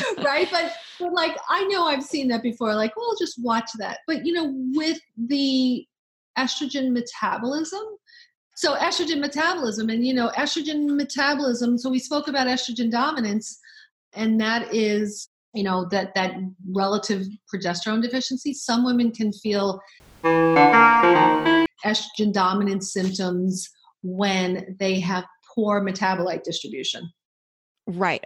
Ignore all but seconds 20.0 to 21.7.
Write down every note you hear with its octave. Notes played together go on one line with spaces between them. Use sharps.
E3
D3
A#3
F3
D#3
E4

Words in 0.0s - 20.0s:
right. But, but like I know I've seen that before. Like, well, just watch that. But you know, with the estrogen metabolism, so estrogen metabolism, and you know, estrogen metabolism. So we spoke about estrogen dominance, and that is you know that that relative progesterone deficiency some women can feel